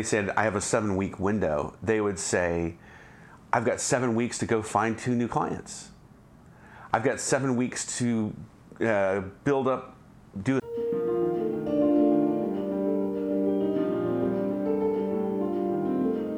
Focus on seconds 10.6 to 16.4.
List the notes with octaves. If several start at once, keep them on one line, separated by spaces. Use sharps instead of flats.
A#4
A#3
F3
F4
D#3
A3
D#3
D4
F4
A3
D#3
D4
G3
D4
G3
A4
A#4
D4
G3
G4
D#4
F3
A#2
C4
G3
D4
G3
A4
A4
G3
A2
D4
F4
G3
D#3
C4
A3
D#4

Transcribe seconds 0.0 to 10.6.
they said I have a 7-week window, they would say I've got 7 weeks to go find two new clients. I've got 7 weeks to uh, build up do